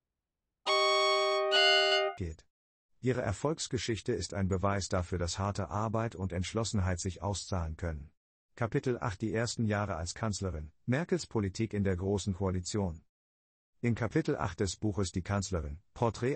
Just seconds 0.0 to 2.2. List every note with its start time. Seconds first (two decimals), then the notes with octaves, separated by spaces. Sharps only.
0.66 G4 D#5 C#6
1.51 F5 F#6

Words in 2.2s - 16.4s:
geht. Ihre Erfolgsgeschichte ist ein Beweis dafür, dass harte Arbeit und Entschlossenheit sich auszahlen können. Kapitel 8 Die ersten Jahre als Kanzlerin, Merkels Politik in der Großen Koalition. In Kapitel 8 des Buches Die Kanzlerin, Porträt